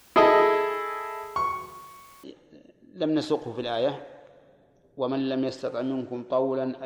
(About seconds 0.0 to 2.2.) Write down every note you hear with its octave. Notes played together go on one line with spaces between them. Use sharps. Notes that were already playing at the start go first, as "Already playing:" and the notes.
E4 G#4 A4 D#5
C#6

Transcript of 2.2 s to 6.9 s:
لم نسقه في الآية. ومن لم يستطع منكم طولا